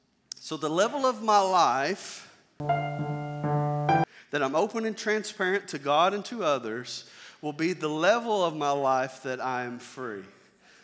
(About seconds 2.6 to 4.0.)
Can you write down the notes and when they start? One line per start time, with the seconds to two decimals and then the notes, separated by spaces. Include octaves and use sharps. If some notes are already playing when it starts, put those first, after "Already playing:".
Already playing: D3
2.69 F5
2.99 D3
3.44 D3
3.89 E3 G5